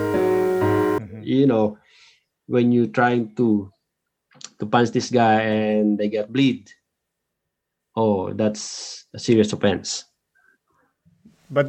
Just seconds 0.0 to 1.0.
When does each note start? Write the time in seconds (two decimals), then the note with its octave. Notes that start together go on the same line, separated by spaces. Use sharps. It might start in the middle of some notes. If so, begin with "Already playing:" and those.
Already playing: G#2 A#4
0.14 F#3
0.61 G#2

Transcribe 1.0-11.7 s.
Mhm. you know, when you're trying to to punch this guy and they get bleed, oh, that's a serious offense. but